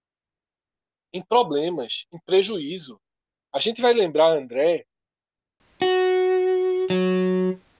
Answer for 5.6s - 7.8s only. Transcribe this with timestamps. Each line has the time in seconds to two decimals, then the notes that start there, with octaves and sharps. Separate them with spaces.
5.82 F#4
6.90 F#3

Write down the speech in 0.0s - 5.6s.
em problemas, em prejuízo. A gente vai lembrar André,